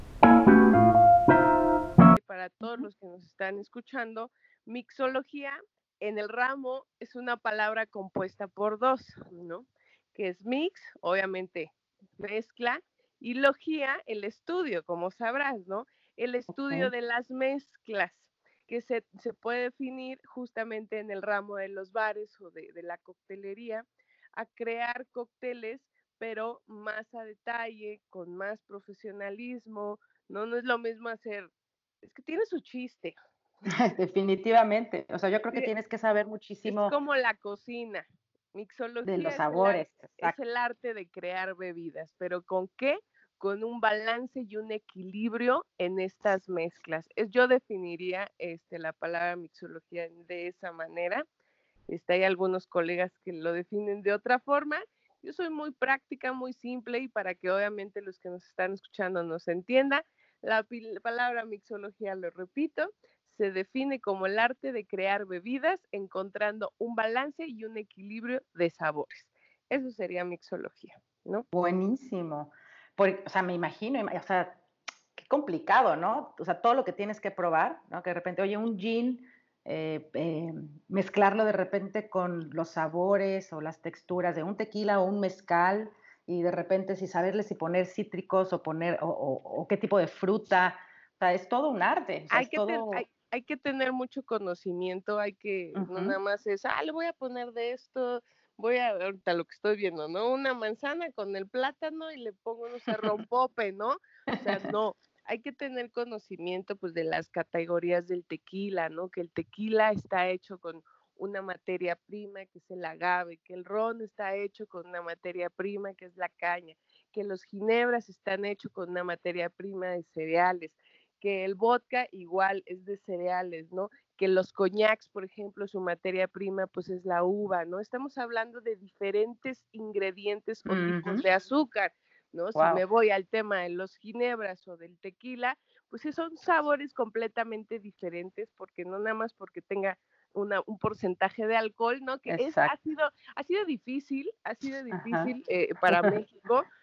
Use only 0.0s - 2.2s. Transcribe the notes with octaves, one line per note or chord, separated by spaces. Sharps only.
A#3 E4 A4 C#5 F5 G#5
A3 B3 C#4 F#4 G4
A2 F4 F5
F5
D#4 F4 C5 E5 A#5
F3 A#3 C4 C#4 C#5 E5